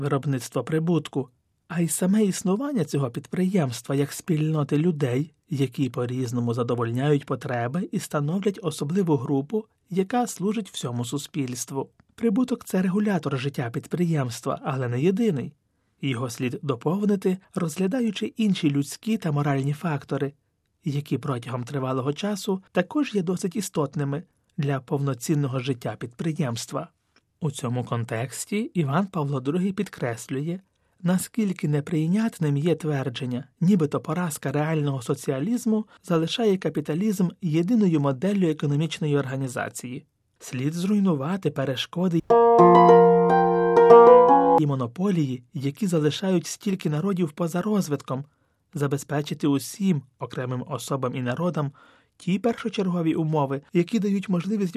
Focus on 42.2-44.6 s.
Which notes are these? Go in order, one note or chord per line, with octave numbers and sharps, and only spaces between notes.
A#3
F3
B5
A#4
G5
A#4
A#3
B4
C#4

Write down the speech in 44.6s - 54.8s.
і монополії, які залишають стільки народів поза розвитком, забезпечити усім окремим особам і народам ті першочергові умови, які дають можливість